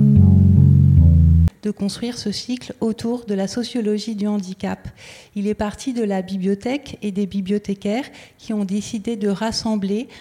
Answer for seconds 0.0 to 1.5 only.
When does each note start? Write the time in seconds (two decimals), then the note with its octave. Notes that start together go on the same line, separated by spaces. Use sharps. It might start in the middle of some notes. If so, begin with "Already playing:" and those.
Already playing: C#3 G#3
0.16 F#2
0.56 C#3
0.97 E2